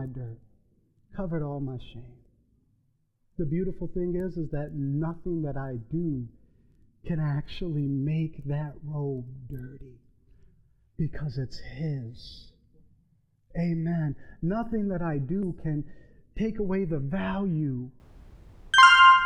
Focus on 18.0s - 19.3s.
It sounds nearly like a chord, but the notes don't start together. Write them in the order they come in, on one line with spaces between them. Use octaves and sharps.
G6 C6 F6